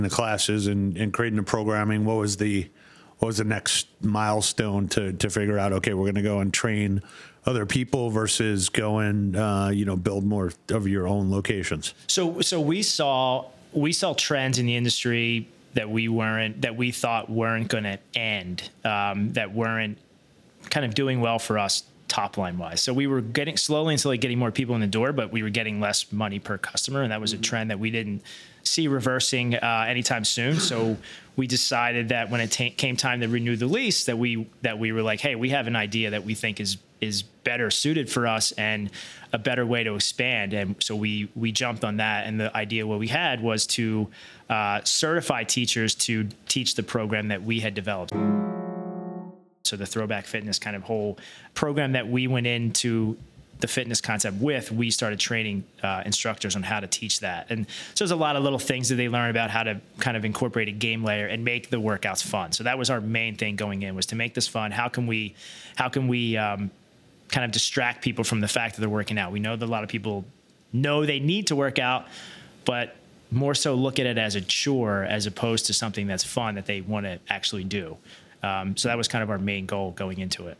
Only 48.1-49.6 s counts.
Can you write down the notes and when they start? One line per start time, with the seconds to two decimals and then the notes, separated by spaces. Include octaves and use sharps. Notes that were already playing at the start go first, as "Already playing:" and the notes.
48.11 F3 F#3 G#3 E4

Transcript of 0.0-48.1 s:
the classes and, and creating the programming, what was the what was the next milestone to to figure out? Okay, we're going to go and train other people versus go and uh, you know build more of your own locations. So so we saw we saw trends in the industry that we weren't that we thought weren't going to end um, that weren't kind of doing well for us top line wise. So we were getting slowly and slowly getting more people in the door, but we were getting less money per customer, and that was a trend that we didn't see reversing uh, anytime soon. So we decided that when it t- came time to renew the lease, that we that we were like, hey, we have an idea that we think is is better suited for us and a better way to expand. And so we we jumped on that. And the idea what we had was to uh, certify teachers to teach the program that we had developed.